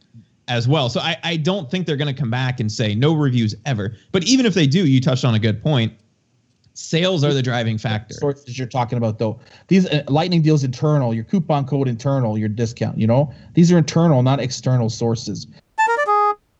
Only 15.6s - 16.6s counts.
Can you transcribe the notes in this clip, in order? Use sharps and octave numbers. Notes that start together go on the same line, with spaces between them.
A5
A#4
D5
G#4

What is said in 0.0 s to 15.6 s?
as well. So I, I don't think they're going to come back and say no reviews ever. But even if they do, you touched on a good point. Sales are the driving factor. Sources you're talking about though. These uh, lightning deals internal, your coupon code internal, your discount. You know, these are internal, not external sources.